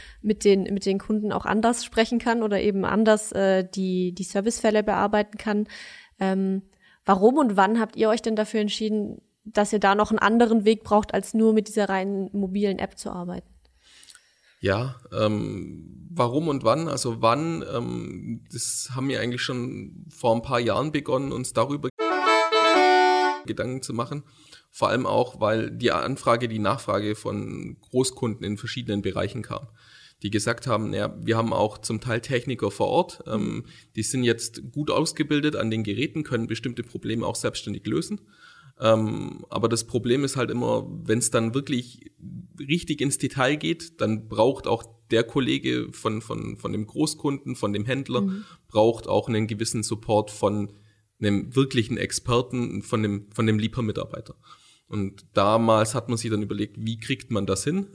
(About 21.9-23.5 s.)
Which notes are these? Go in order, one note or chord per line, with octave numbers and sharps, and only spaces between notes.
E4 A4
D4 F#4
F#4
E4 A4
E4 A4
E4 A4
D4 F#4